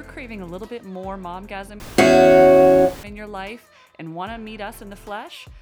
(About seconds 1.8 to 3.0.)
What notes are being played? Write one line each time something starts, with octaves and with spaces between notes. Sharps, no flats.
E2 C#4 F#4